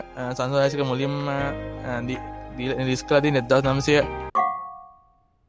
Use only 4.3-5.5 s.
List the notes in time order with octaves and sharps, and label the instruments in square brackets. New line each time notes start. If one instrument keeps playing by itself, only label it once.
[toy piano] F5 F#5 C#6 D6